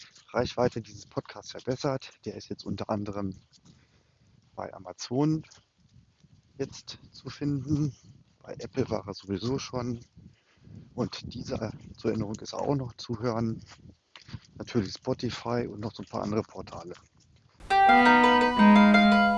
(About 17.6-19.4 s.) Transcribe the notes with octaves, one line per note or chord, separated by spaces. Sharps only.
G4
B3 F5
D#4
B4
B4
G#3 D#4
F5
F5
B4